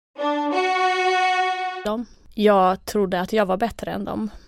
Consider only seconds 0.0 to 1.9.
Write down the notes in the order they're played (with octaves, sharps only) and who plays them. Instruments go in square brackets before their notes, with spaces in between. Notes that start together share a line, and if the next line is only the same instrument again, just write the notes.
[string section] D4
F#4